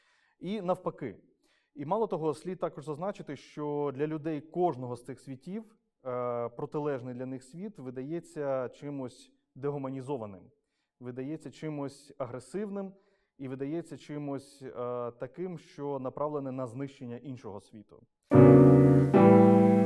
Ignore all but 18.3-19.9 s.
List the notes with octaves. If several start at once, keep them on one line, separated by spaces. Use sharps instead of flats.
E2 C#3 F#3 A#3 D4
A2 E3 G3